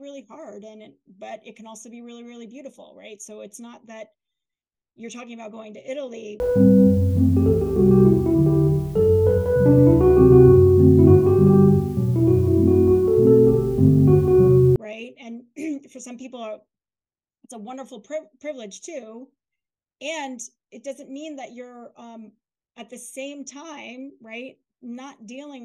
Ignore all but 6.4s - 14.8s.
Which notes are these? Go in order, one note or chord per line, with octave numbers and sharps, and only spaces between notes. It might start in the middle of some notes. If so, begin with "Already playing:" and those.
Already playing: B1 B4
A2 G3 C4
F#2
E3 A3 C4
G4
C2 A4
G4
C3 G3 B3 F#4
G4
E2 E4
E4
D3 F#3
G4
G1
F#2 F#3 A4
E2 B4
B4
C3 F#3
D4
D2 E4
F#4
C3 F#3 C4 G4
F#4
F#2
D3 A3 C4
E4
G2 F#4
G4
D3 G3 B3
G4
E2
B2 F#3
E4
F#2 F#4
E4
F#3 A3 C4
F#4
B1 F#4
A4
B2 A3 C4
A4
G1 G4
G2 D3 A3 C4
E2 F#4
F#4
C3 F#3